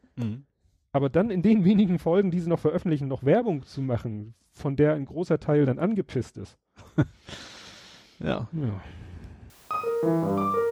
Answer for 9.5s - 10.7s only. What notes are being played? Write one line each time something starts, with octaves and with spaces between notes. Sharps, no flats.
D#6
A#4
E3
G2
D6
A#4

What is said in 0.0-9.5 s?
Mhm. Aber dann in den wenigen Folgen, die sie noch veröffentlichen, noch Werbung zu machen, von der ein großer Teil dann angepisst ist. Ja. Ja.